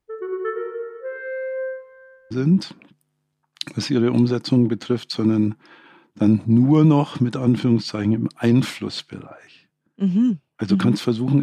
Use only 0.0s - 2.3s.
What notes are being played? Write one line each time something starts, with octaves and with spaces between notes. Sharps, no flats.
A4
F#4
F#4
A4
A#4
C5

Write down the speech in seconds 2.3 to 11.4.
sind was ihre Umsetzung betrifft, sondern dann nur noch mit Anführungszeichen im Einflussbereich. Mhm. Also du mhm. kannst versuchen,